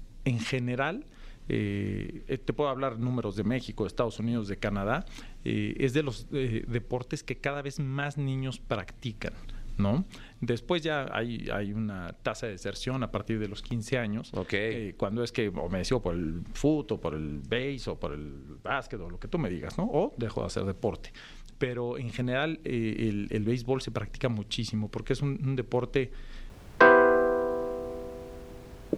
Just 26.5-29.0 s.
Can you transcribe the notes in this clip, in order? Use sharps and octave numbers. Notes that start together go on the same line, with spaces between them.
B3 E4 G4 B4 C5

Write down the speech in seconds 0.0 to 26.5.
en general eh, eh, te puedo hablar números de México, de Estados Unidos, de Canadá, es de los deportes que cada vez más niños practican. ¿No? Después ya hay, hay una tasa de deserción a partir de los 15 años. Ok. eh, cuando es que o me decido por el fútbol, o por el base, o por el básquet, o lo que tú me digas, ¿no? O dejo de hacer deporte. Pero en general eh, el, el béisbol se practica muchísimo porque es un, un deporte,